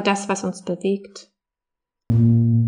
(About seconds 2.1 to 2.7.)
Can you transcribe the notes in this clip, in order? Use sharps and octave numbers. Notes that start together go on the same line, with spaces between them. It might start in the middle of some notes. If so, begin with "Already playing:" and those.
Already playing: A#2 A#3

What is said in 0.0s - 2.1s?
das, was uns bewegt.